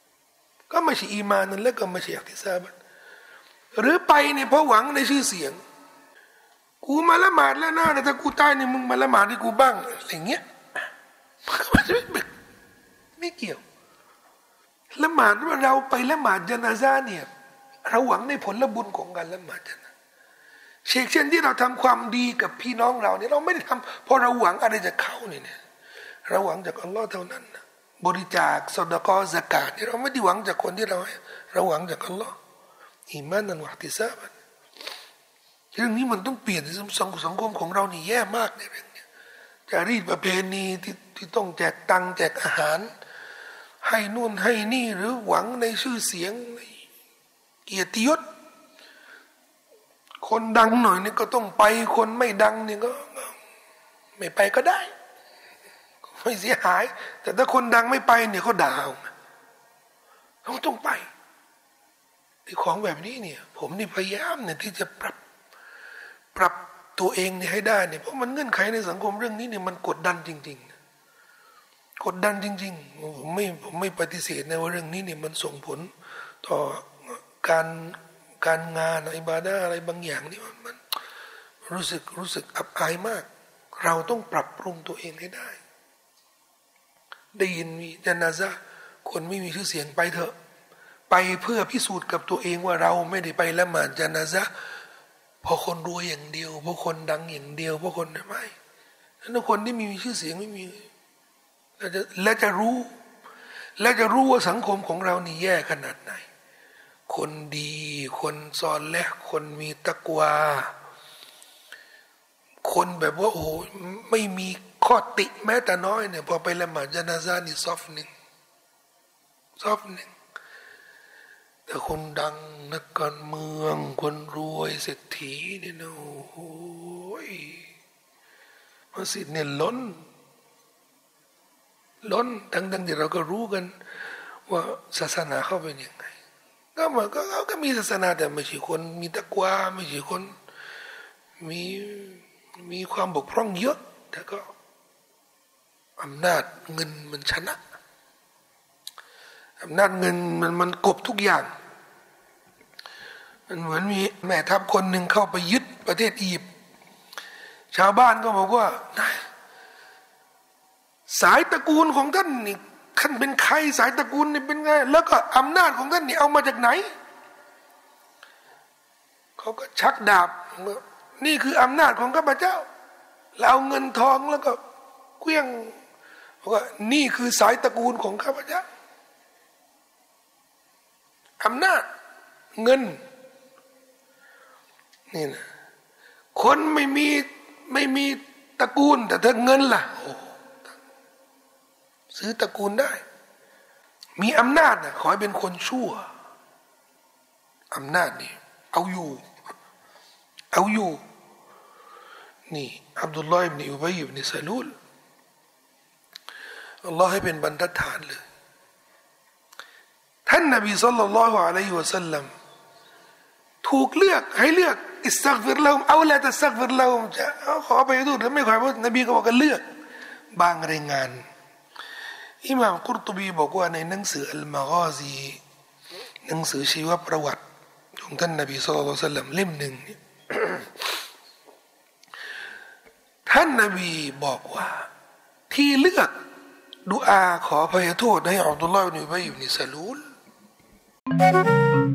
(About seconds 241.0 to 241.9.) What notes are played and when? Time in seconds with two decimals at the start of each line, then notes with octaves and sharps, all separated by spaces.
241.07 E3 C4
241.20 C#5 F#5
241.33 F#4
241.45 C#3 G3 A#4
241.72 C3 C#4 E6